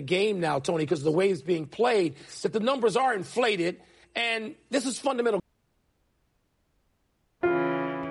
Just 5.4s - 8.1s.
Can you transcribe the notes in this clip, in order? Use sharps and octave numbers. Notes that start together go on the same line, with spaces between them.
C#3 E3 F4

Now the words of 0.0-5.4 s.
a game now, Tony, because of the way it's being played, that the numbers are inflated. And this is fundamental.